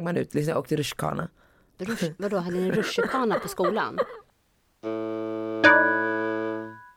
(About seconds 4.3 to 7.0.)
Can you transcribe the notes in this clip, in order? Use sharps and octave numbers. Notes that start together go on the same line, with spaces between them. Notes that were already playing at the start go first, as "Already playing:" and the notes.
A2
D#4 D5 B5 F#6 G#6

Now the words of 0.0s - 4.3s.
man ut, liksom, åkte rutschkana. Vadå, hade ni rutschkana på skolan?